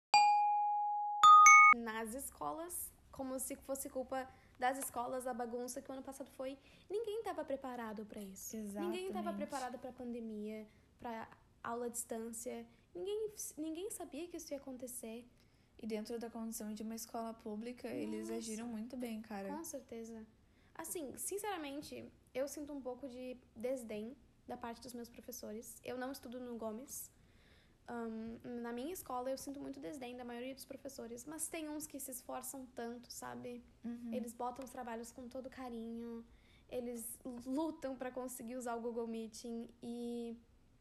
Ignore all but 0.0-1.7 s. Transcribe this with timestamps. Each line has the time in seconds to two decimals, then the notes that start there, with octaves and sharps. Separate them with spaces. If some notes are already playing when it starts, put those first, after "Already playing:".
0.14 G#5
1.23 D#6
1.46 C#7